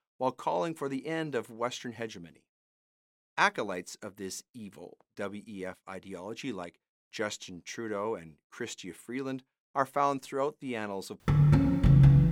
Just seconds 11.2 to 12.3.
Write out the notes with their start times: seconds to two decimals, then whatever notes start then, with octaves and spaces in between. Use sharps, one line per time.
11.28 D3
11.52 F3 C#4
11.83 C#3 E3
12.03 E3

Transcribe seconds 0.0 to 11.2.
while calling for the end of Western hegemony. Acolytes of this evil WEF ideology, like Justin Trudeau and Chrystia Freeland, are found throughout the annals of